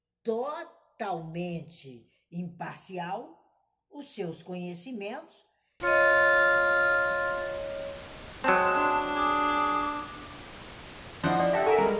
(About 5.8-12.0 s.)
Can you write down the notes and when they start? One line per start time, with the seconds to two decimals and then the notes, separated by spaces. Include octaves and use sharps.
5.83 F4 C#5 D#5
8.44 F#3 G#3 C4 A5
8.75 D4
9.15 G#4 D6
11.24 F3 D4 E4 C5 D#5 F#5
11.40 D5
11.53 G4 A4 E5 F#5
11.66 F#4 A4 A#4 E5 G#5
11.78 G3 G#3 A#4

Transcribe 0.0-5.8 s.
totalmente imparcial os seus conhecimentos